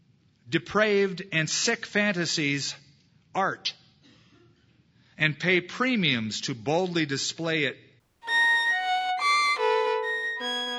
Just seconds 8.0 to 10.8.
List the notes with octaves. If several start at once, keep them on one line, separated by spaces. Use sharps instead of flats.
A#5 A#6
F#5
D6 C7
A4 B4
A#6
B3 G#6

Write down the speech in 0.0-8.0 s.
depraved and sick fantasies art and pay premiums to boldly display it,